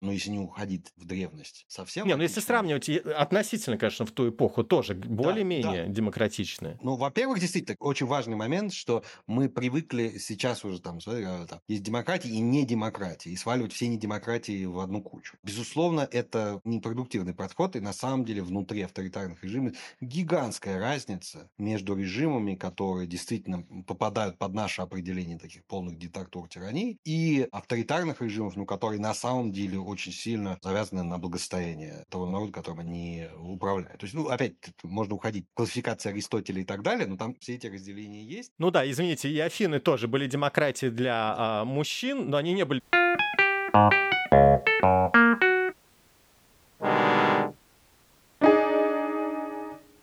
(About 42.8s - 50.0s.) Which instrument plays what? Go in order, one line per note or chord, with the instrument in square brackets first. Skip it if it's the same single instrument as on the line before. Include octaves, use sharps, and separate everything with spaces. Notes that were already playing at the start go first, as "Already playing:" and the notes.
[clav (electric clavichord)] F4
G#5
G4
G#2
G4
F#5
C#2
A4
F#2
A#3
F#4
[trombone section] G#2 B2 D3 D#3 G3 G#3
[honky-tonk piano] D4 D#4 G#4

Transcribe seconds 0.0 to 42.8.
Но если не уходить в древность совсем... Не, ну если сравнивать, относительно, конечно, в ту эпоху тоже более-менее да, да. демократичные. Ну, во-первых, действительно, очень важный момент, что мы привыкли сейчас уже там, смотри, а, там есть демократия и не демократия, и сваливать все недемократии в одну кучу. Безусловно, это непродуктивный подход, и на самом деле внутри авторитарных режимов гигантская разница между режимами, которые действительно попадают под наше определение таких полных диктатур тираний, и авторитарных режимов, ну, которые на самом деле очень сильно завязаны на благосостояние того народа, которым они управляют. То есть, ну, опять, можно уходить в классификации Аристотеля и так далее, но там все эти разделения есть. Ну да, извините, и Афины тоже были демократии для а, мужчин, но они не были